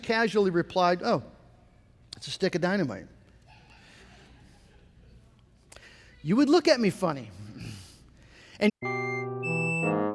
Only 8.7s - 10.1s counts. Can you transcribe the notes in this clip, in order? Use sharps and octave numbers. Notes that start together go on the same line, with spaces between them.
B2 G4 C7
E3 E7
G#2 A#3